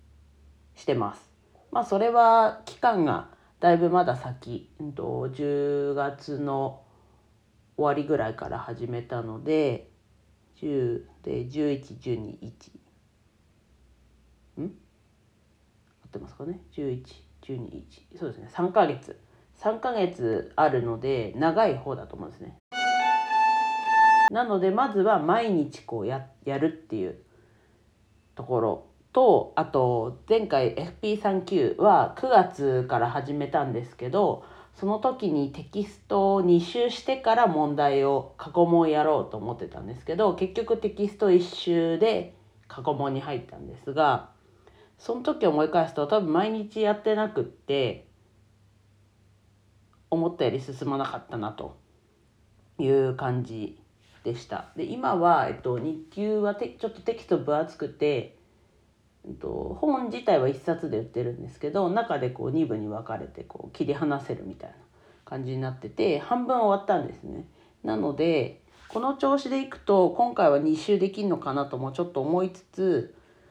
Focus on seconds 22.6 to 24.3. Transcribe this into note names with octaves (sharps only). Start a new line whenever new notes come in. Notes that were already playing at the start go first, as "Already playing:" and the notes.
F#5
A5
A5
A5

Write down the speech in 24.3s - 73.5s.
なのでまずは毎日こうややるっていうところ。とあと前回 FP3 級は9月から始めたんですけどその時にテキストを2周してから問題を過去問やろうと思ってたんですけど結局テキスト1周で 過去問に入ったんですがその時思い返すと多分毎日やってなくって思ったより進まなかったなという感じでした。で今は、えっと、日給はてちょっとテキスト分厚くて、と、本自体は1冊で売ってるんですけど中でこう2部に分かれてこう切り離せるみたいな 感じになってて半分終わったんですね。なのでこの調子でいくと今回は2周できるのかなともちょっと思いつつ、